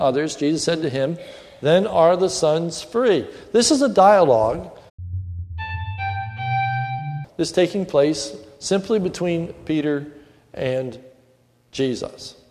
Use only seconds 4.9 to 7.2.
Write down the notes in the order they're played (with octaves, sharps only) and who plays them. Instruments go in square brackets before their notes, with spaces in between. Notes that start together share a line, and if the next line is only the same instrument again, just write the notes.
[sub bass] F2
G2
F2
E2
[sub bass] F2 [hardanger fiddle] A5
[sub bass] A2
G2
[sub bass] G2 [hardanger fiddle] G5
[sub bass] A2
[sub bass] B2 [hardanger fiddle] G5
[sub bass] B2
C3
D3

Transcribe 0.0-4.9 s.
others, Jesus said to him, Then are the sons free. This is a dialogue